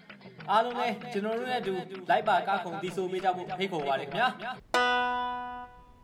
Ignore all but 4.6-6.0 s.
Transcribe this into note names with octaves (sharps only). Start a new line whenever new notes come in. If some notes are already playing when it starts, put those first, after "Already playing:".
B3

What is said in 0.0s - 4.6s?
အားလုံးလည်းကျွန်တော်တို့နဲ့အတူလိုက်ပါကားခုံတီးဆိုပေးကြဖို့ဖိတ်ခေါ်ပါရခင်ဗျာ